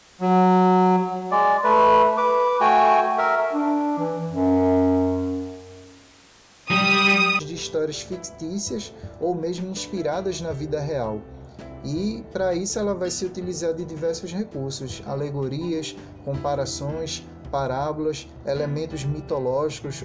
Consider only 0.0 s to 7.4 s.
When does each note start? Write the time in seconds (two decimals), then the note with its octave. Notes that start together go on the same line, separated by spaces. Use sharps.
0.21 F#3
1.31 G#3 D5
1.64 A3 B4
2.17 B4 D6
2.61 A3 F#4 G5 G#5
3.18 A#4 E5
3.52 D4
3.98 E3
4.28 F#2
6.71 G3 D#6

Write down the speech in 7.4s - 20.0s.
de histórias fictícias ou mesmo inspiradas na vida real. E para isso ela vai se utilizar de diversos recursos, alegorias, comparações, parábolas, elementos mitológicos